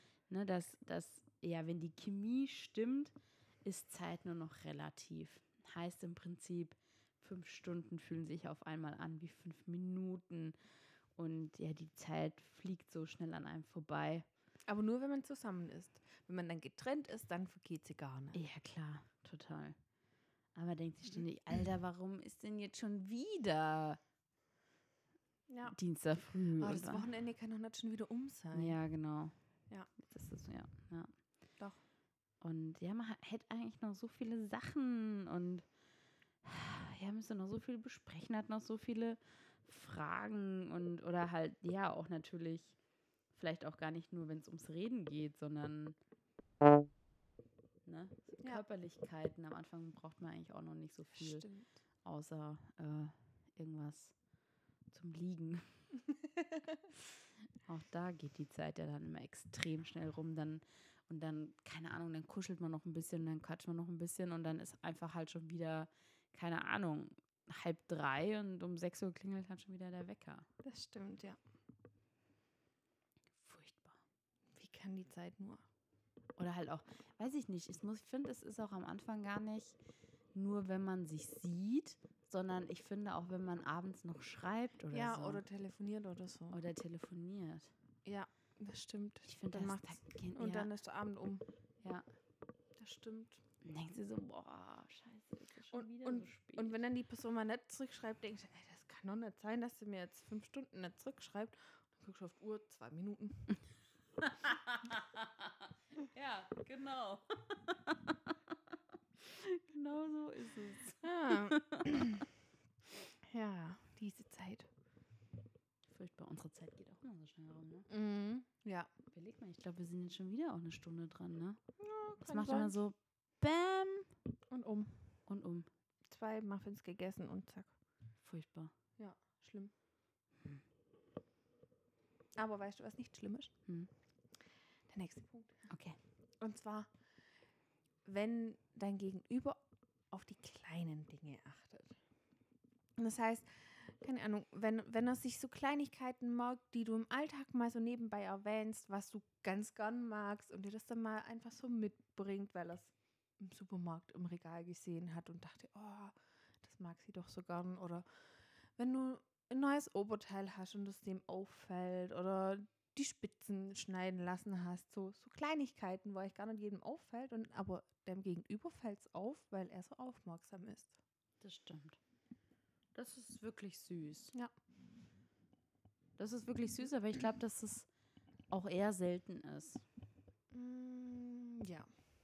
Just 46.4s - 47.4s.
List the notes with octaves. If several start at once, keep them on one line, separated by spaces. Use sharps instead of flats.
D3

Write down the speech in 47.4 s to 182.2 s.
ne, so Ja. Körperlichkeiten. Am Anfang braucht man eigentlich auch noch nicht so viel, Stimmt. außer äh, irgendwas zum Liegen. auch da geht die Zeit ja dann immer extrem schnell rum. Dann und dann, keine Ahnung, dann kuschelt man noch ein bisschen, dann quatscht man noch ein bisschen und dann ist einfach halt schon wieder, keine Ahnung, halb drei und um sechs Uhr klingelt halt schon wieder der Wecker. Das stimmt, ja. Furchtbar. Wie kann die Zeit nur? Oder halt auch, weiß ich nicht, ich, muss- ich finde, es ist auch am Anfang gar nicht nur, wenn man sich sieht, sondern ich finde auch, wenn man abends noch schreibt oder ja, so. oder telefoniert oder so. oder telefoniert. Ja, das stimmt. Ich finde, dann macht's- da Und ja. dann ist der Abend um. Ja. Das stimmt. Dann denkt sie so, boah, scheiße, ist schon Und, wieder und, so spät. und wenn dann die Person mal nicht zurückschreibt, denkst du, ey, das kann doch nicht sein, dass sie mir jetzt fünf Stunden nicht zurückschreibt. Dann guckst du auf die Uhr, zwei Minuten. ja, genau. genau so ist es. Ah. ja, diese Zeit. Furchtbar, unsere Zeit geht auch immer so schnell rum, ne? Mhm. Ja. Überleg mal, ich glaube, wir sind jetzt schon wieder auch eine Stunde dran, ne? Das kann macht sein. immer so Bäm Und um. und um. Zwei Muffins gegessen und zack. Furchtbar. Ja, schlimm. Aber weißt du, was nicht schlimm ist? Hm. Der nächste Punkt. Okay. Und zwar, wenn dein Gegenüber auf die kleinen Dinge achtet. Das heißt, keine Ahnung, wenn, wenn er sich so Kleinigkeiten mag, die du im Alltag mal so nebenbei erwähnst, was du ganz gern magst und dir das dann mal einfach so mitbringt, weil er es im Supermarkt im Regal gesehen hat und dachte, oh, das mag sie doch so gern. Oder wenn du ein neues Oberteil hast und es dem auffällt oder die Spitzen schneiden lassen hast, so, so Kleinigkeiten, wo euch gar nicht jedem auffällt, und, aber dem Gegenüber fällt es auf, weil er so aufmerksam ist. Das stimmt. Das ist wirklich süß. Ja. Das ist wirklich süß, aber ich glaube, dass es auch eher selten ist. Mm, ja,